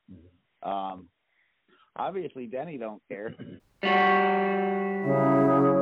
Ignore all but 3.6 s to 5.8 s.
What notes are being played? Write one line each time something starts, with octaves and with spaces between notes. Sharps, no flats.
G3 F#4
C#3 F#3 E4